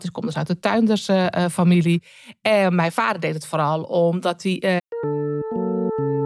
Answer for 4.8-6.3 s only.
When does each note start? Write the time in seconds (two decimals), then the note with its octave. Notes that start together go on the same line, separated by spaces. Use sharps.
4.92 A#4
5.03 D3 A4
5.51 F#3 A#3
5.98 C#3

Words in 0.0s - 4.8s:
Dus ik kom dus uit de tuindersfamilie. Uh, en mijn vader deed het vooral omdat hij